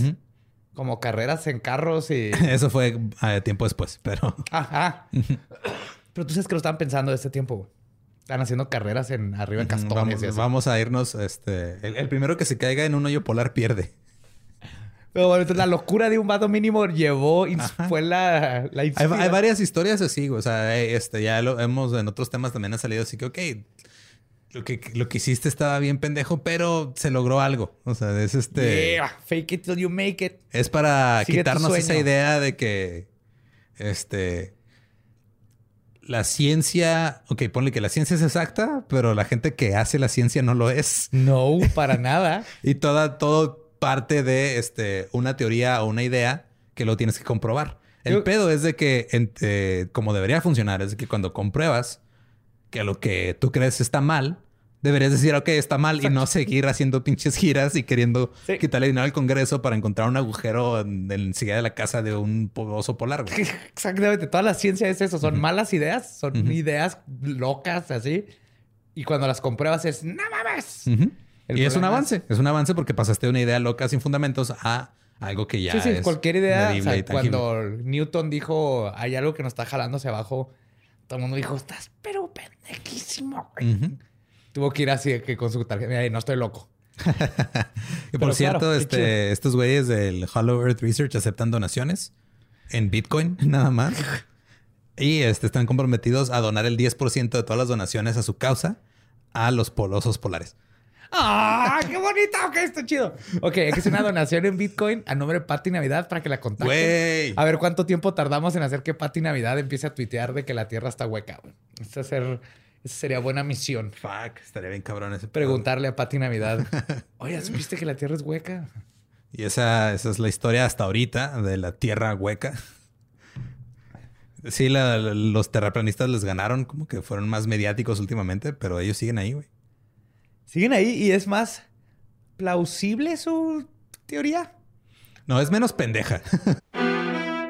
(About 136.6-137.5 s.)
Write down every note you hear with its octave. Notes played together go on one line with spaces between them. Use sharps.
F3 B3 G4
E4